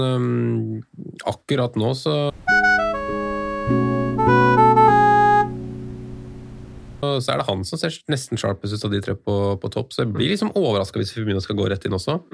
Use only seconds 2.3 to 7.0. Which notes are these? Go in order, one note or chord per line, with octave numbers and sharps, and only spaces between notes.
G#3 D#4 G#4 F#5
F#5
E5
C#5
G#3 D#4 G#4
B2 A3 C#4 F#4
A4
B2 A3 C#4 F#4 B4
A4
A4
B2 F#3 A3 C#4 G#4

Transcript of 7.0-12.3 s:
så er det han som ser nesten sharpest ut av de tre på, på topp. Så jeg blir liksom overraska hvis Firmino skal gå rett inn også.